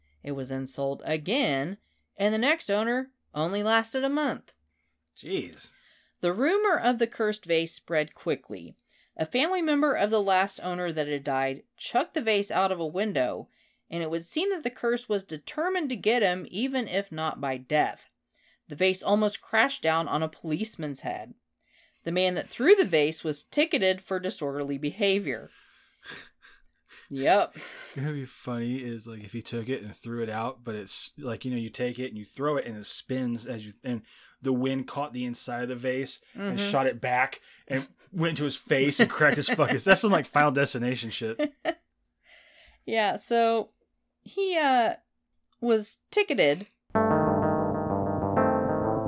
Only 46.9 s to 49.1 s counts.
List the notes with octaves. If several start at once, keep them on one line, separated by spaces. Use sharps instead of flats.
G2 A3
D#3
G2
D#3
G2
D#3
G2
D#3
G2
D#3 A3 C4
G2
D#3
A2